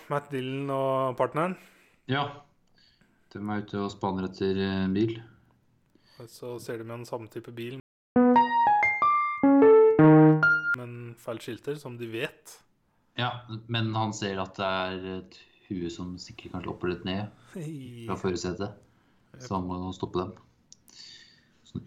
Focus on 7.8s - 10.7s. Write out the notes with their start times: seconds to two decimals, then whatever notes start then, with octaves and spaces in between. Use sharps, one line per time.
8.16 B3
8.36 A#5
8.67 G#5
8.83 C7
9.02 D6
9.43 C#4
9.62 A4
9.99 D#3
10.43 F6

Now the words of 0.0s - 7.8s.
Matt Dillon og partneren. Ja. De er ute og spaner etter eh, bil. Så ser de med en samme type bil,